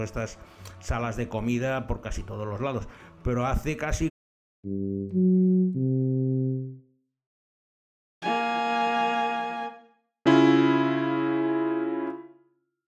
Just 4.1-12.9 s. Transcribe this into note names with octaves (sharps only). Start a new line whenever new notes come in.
G2
F#3
C3
A#3 G#5
C#3 C#4 E4 F4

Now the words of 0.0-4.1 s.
estas salas de comida por casi todos los lados. Pero hace casi